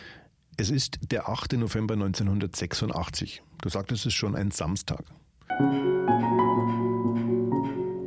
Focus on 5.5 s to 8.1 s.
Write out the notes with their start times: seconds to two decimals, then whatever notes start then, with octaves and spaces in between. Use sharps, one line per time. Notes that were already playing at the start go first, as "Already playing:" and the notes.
Already playing: F#5
5.59 C#3
5.84 F#3
6.08 A#2 G#5
6.23 A#5
6.31 F#3
6.39 B5
6.55 A#2
6.80 F#3
7.04 A#2
7.28 F#3
7.52 C#3 A#5
7.75 F#3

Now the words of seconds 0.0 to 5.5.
Es ist der 8. November 1986. Du sagtest es schon, ein Samstag.